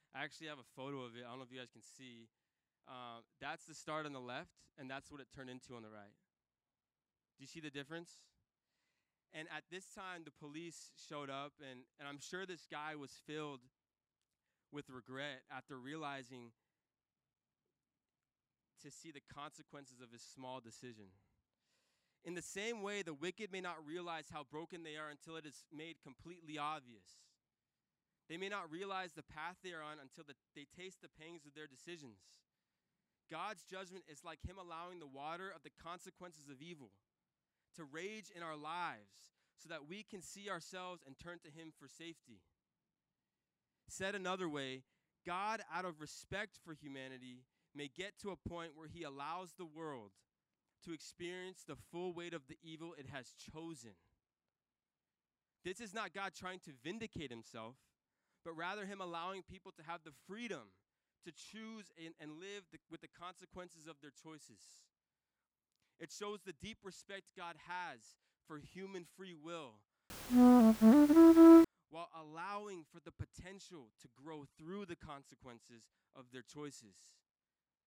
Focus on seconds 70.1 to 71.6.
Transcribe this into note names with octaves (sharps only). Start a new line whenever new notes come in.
B3
A3
A3
D4
D4
E4
E4